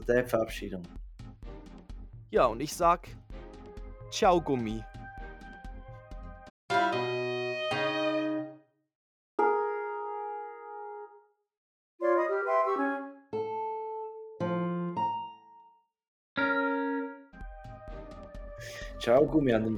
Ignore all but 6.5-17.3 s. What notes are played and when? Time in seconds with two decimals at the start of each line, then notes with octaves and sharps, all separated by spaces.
6.70 G3 E4 F4
6.92 B2 D#5
7.71 C#3 D#4 G5
9.39 G#4 A#4
12.01 F4 C#5 D5 C6
12.16 D#5 B5 D#6
12.29 G4 F6
12.46 B4 E5 G5 C6
12.65 G4 C#6 E6
12.78 C#4 G#5
13.33 A4
14.40 F3
14.97 A#5
16.37 C#4 A#4